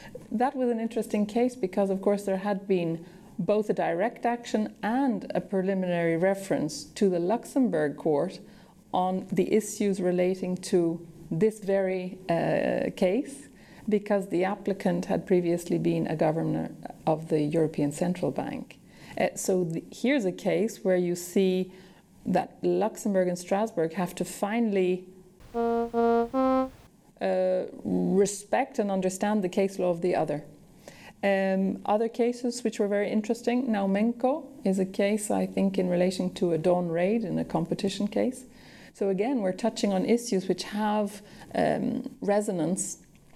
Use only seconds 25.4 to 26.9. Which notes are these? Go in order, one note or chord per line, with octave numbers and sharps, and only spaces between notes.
A#3
A#3
C4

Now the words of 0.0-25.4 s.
That was an interesting case because, of course, there had been both a direct action and a preliminary reference to the Luxembourg court on the issues relating to this very uh, case because the applicant had previously been a governor of the European Central Bank. Uh, so the, here's a case where you see that Luxembourg and Strasbourg have to finally